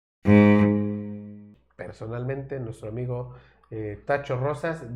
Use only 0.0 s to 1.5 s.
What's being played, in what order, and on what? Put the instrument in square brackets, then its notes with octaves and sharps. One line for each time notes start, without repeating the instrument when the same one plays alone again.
[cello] G#2